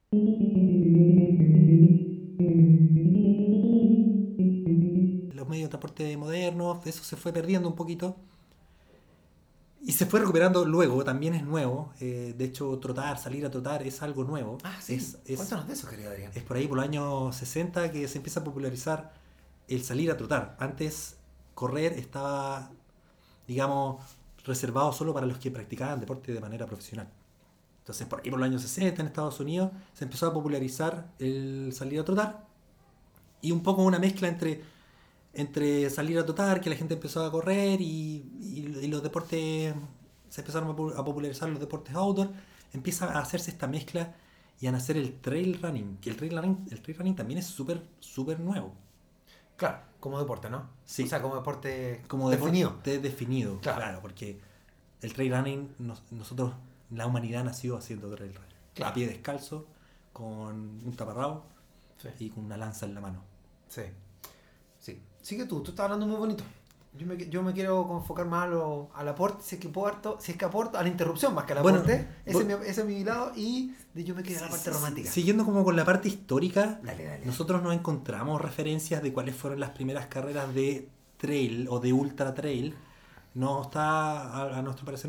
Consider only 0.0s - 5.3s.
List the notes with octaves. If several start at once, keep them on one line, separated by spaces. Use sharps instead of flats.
G#3
A3
G3
F#3
F3
E3
F3
F#3
F3
E3
D#3
F#3
E3
F#3
F3
E3
D#3
E3
F#3
G#3
G3
G#3
A3
A#3
A3
G3
F#3
E3
F3
F#3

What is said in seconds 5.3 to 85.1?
los medios de transporte modernos, eso se fue perdiendo un poquito. Y se fue recuperando luego, también es nuevo. eh, de hecho, trotar, salir a trotar es algo nuevo. Ah, sí. Es, es- Cuéntanos de eso, querido Adrián. es por ahí, por los años 60, que se empieza a popularizar el salir a trotar. Antes, correr estaba, digamos, reservado solo para los que practicaban deporte de manera profesional. Entonces, por ahí, por los años 60, en Estados Unidos, se empezó a popularizar el salir a trotar. Y un poco una mezcla entre, entre salir a trotar, que la gente empezó a correr y, y- y los deportes, se empezaron a pu- a popularizar los deportes outdoor. Empieza a hacerse esta mezcla y a nacer el trail running. Que el trail running, el trail running también es súper, súper nuevo. Claro, como deporte, ¿no? Sí. O sea, como deporte Como definido. deporte definido, Claro. claro, porque el trail running, nos- nosotros, la humanidad nació haciendo trail running. Claro. A pie descalzo, con un taparrabo Sí. y con una lanza en la mano. Sí. Sí. Sigue tú, tú estás hablando muy bonito. Yo me, yo me quiero enfocar más a lo- al aporte, si es que si es que aporto, a la interrupción más que al Bueno, aporte. ese, mi, ese es mi lado y de yo me quedo en la parte romántica. Siguiendo como con la parte histórica, Dale, dale. nosotros nos encontramos referencias de cuáles fueron las primeras carreras de trail o de ultra trail. No está, a, a nuestro parecer